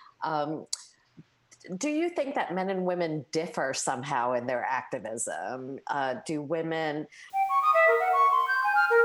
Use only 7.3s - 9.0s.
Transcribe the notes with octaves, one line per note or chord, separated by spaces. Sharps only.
G5
C#6
D#6
E5
A#4
F#5
C#6
C6
G6
G#5
F6
A#4